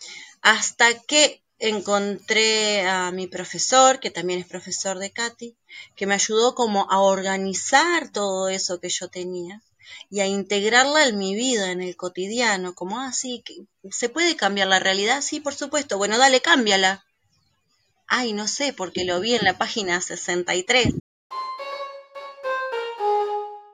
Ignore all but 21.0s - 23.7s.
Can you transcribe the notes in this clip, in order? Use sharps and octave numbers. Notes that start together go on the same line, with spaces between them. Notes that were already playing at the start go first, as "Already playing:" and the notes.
C6
C#5
C#5
C5
A#4
G#4